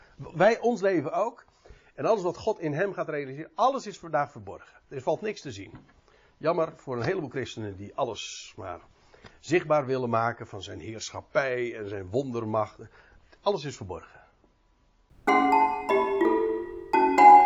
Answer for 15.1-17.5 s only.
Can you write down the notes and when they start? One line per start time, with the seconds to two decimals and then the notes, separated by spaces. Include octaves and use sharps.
15.27 C#4 G#4 F#5 C6
15.52 A5
15.89 G4 D#5 B5
16.21 F4 A4
16.93 C#4 F#4 A5
17.18 D4 F#4 C#5 F#5 G#5 B5